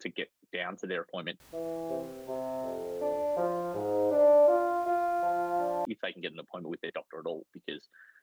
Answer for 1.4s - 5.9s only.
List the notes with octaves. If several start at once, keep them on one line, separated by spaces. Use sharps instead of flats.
E3
C3
C3
F2
D4
F3
G#2
D4
F4
F4
F3
D4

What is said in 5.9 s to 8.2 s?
if they can get an appointment with their doctor at all, because